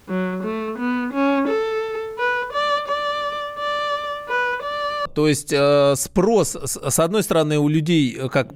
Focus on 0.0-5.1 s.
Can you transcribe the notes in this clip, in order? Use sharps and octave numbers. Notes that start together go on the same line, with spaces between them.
F#3
A3
B3
C#4
A4
B4
D5
D5
D5
B4
D5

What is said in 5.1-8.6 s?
То есть э, спрос, с, с одной стороны, у людей, э, как Да.